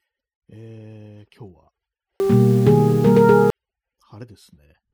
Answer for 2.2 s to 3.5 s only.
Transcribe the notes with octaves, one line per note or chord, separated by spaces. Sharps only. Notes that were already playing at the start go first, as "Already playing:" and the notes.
Already playing: G4
B2 G3 A#3
D#3 A#3 G#4
D#3 G3 A#3 A#4
A#4
G#4